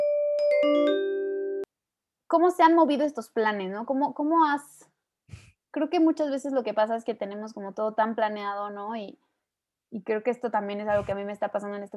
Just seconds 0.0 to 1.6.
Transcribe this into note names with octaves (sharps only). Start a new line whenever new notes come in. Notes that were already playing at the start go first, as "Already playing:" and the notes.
Already playing: D5
D5
C5
D4
F4
G4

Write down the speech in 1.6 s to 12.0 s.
cómo se han movido estos planes, ¿no? ¿Cómo, ¿Cómo has...? Creo que muchas veces lo que pasa es que tenemos como todo tan planeado, ¿no? Y, y creo que esto también es algo que a mí me está pasando en este